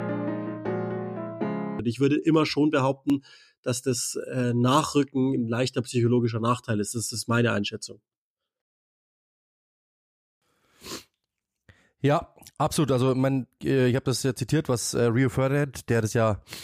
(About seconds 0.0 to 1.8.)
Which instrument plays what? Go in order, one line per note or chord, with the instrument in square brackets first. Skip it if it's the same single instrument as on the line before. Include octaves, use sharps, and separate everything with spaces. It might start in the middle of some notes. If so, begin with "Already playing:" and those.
Already playing: [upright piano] A#2 F3 G#3
D4
D#4
D#4
A#2 F3 G#3 F#4
F#4
E4
C#3 F3 G#3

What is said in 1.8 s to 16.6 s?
Und ich würde immer schon behaupten, dass das äh, Nachrücken ein leichter psychologischer Nachteil ist. Das ist meine Einschätzung. Ja, absolut. Also man, äh, ich habe das ja zitiert, was äh, Rio Ferdinand, der das ja